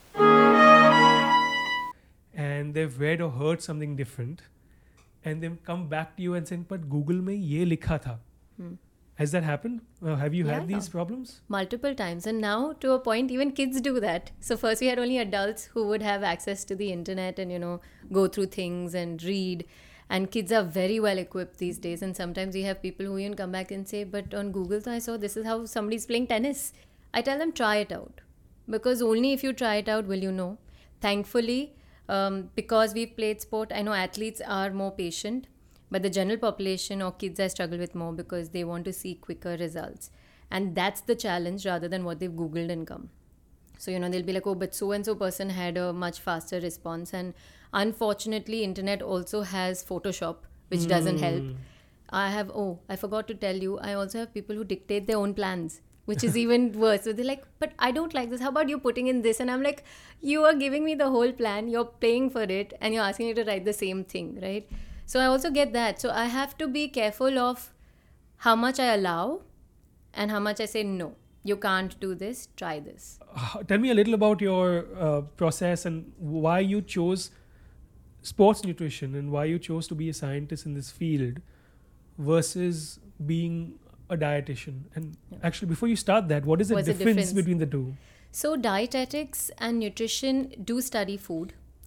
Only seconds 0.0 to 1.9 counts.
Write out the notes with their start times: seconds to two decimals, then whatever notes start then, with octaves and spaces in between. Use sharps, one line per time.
0.17 D#3 A#3 C#4 G#4
0.54 D#5
0.92 B5
1.29 B5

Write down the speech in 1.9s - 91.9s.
and they've read or heard something different and they've come back to you and saying, but Google mein ye likha tha. Hmm. Has that happened? Uh, have you had these problems? multiple times. And now to a point even kids do that. So first we had only adults who would have access to the internet and you know go through things and read. And kids are very well equipped these days. And sometimes we have people who even come back and say but on google i saw this is how somebody's playing tennis. I tell them try it out. Because only if you try it out will you know. Thankfully um, because we've played sport i know athletes are more patient but the general population or kids i struggle with more because they want to see quicker results. And that's the challenge rather than what they've googled and come. So you know they'll be like oh but so and so person had a much faster response. And unfortunately internet also has photoshop which doesn't help. Hmm. I have oh I forgot to tell you I also have people who dictate their own plans which is even worse. So they're like but I don't like this. How about you putting in this? And I'm like you are giving me the whole plan. You're paying for it and you're asking me to write the same thing right so I also get that so I have to be careful of how much I allow and how much I say no you can't do this try this Uh, tell me a little about your uh, process and why you chose sports nutrition and why you chose to be a scientist in this field versus being a dietitian. And Yeah. actually, before you start that, what is the What's the difference, difference? between the two? So, dietetics and nutrition do study food,